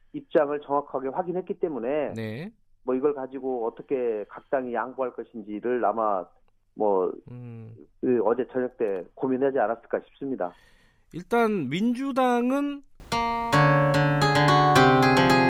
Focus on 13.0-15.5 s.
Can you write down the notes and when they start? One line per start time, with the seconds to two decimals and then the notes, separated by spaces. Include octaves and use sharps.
13.12 A#3
13.52 D3 C#5
13.94 D3
14.21 G#4
14.35 D3
14.48 F#4
14.75 C3 G4
15.02 G#4
15.17 F3
15.30 G#4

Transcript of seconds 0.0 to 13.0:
입장을 정확하게 확인했기 때문에 네. 뭐 이걸 가지고 어떻게 각 당이 양보할 것인지를 아마 뭐 음, 그 어제 저녁 때 고민하지 않았을까 싶습니다. 일단 민주당은